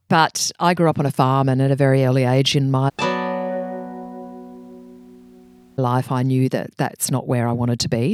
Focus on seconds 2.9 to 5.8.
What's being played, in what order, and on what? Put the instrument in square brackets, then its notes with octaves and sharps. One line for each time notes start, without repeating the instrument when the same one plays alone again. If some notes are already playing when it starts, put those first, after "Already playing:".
[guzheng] F#3 B3 D5 A5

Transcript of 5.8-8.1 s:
life, I knew that that's not where I wanted to be.